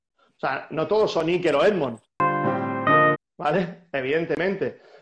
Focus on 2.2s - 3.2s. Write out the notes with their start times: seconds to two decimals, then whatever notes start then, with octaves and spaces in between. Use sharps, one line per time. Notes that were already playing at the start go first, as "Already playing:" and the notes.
Already playing: D3 G3 D4 F4 C5
2.43 A2 G3 C4 G4
2.87 D3 F3 A#3 D#5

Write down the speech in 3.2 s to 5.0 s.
¿vale? Evidentemente.